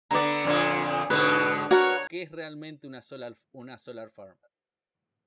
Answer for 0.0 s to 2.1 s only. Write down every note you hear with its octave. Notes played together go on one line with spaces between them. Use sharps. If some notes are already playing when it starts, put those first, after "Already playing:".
D3 B3 D5 A#5
F2 A#2 D3
G#2 B2 D3 B4
F#4 A#4 B4 C#5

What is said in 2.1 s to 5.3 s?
qué es realmente una solar, una solar farm.